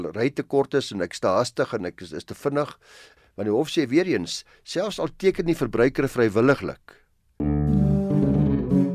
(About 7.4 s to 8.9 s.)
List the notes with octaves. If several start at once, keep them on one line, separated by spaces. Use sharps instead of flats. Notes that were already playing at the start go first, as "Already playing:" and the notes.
Already playing: D2 D3
A3
G3
D3
C#2 C#3
D2 D3
C#2 C#3
B1 B2
C#3 F#3